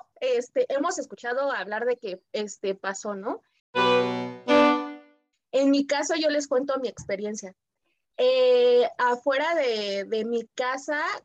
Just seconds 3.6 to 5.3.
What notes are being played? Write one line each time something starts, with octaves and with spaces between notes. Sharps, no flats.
B2 F#3 G4 B4
B3 D4